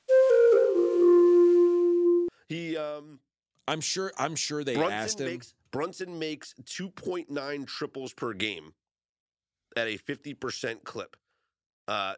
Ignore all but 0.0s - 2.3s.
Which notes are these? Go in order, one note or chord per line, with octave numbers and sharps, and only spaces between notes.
C5
A#4
G4
F4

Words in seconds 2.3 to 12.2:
He um, I'm sure. I'm sure they asked Brunson him. makes Brunson makes two point nine triples per game at a fifty percent clip uh,